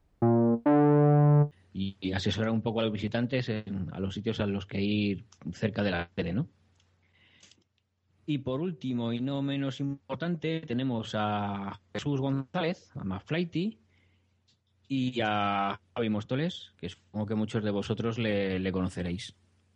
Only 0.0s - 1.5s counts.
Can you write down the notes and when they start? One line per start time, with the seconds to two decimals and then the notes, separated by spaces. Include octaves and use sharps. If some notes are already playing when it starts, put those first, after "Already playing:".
0.22 A#2
0.66 D3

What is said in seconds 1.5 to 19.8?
y- asesorar un poco a los visitantes en- a los sitios a los que ir cerca de la sede, ¿no? Y por último, y no menos importante, tenemos a Jesús González, a Maflighty, y a Javi Mostoles, que supongo que muchos de vosotros le, le conoceréis